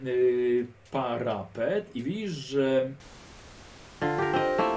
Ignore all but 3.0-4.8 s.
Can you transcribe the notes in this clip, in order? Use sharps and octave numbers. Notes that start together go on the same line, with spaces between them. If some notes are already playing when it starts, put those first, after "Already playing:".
D3 F4
G4 A#4
C4 A#4 D#5
A3 A#3 E4 E5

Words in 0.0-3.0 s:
y, parapet i widzisz, że